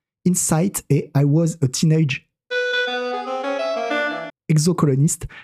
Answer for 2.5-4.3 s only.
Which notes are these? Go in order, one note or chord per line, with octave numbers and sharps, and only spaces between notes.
B4
B4
B3
G#4
C4
C#4
E5
A#3
D4
E3